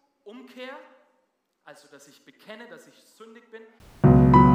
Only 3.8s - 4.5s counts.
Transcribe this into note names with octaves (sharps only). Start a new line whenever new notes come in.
C#2 B2 F#3
B2 F#3 B5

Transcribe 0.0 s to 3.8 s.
Umkehr, also dass ich bekenne, dass ich sündig bin,